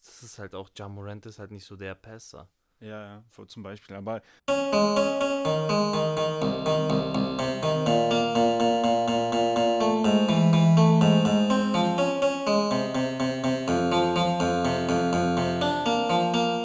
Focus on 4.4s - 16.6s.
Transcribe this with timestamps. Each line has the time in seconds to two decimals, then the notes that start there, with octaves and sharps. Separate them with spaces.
4.48 C#4
4.73 G#3
4.97 C#4
5.21 C#4
5.45 D#3
5.69 G#3
5.94 D#3
6.17 D#3
6.42 C2
6.66 D#3
6.90 C2
7.15 C2
7.39 C3
7.63 D#3
7.86 A#2
8.11 A#3
8.35 A#2
8.60 A#2
8.84 A#2
9.08 A#2
9.32 A#2
9.56 A#2
9.81 A3
10.05 G#2
10.29 E3
10.53 E3
10.77 A3
11.01 G#2
11.25 G#2
11.50 C4
11.74 F3
11.98 C#4
12.22 C#4
12.47 G#3
12.71 C3
12.95 C3
13.20 C3
13.44 C3
13.68 F2
13.92 F3
14.16 F3
14.40 F2
14.65 C3
14.89 F2
15.13 F2
15.37 C3
15.61 D4
15.86 A#3
16.10 F3
16.34 A#3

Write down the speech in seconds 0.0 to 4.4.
Das ist halt auch, Ja Morant ist halt nicht so der Passer. Ja, ja, zum Beispiel. Aber